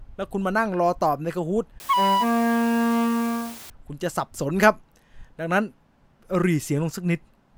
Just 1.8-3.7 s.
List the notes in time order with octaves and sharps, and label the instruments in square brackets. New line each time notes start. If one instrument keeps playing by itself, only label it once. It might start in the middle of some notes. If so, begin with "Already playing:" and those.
[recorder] C#6
[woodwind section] G3 [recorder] B5
[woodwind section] A#3